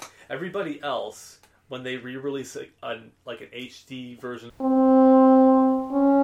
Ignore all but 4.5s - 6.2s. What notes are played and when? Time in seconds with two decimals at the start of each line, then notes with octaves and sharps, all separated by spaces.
4.61 C4
5.92 C#4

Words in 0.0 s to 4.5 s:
Everybody else, when they re-release a, an like an HD version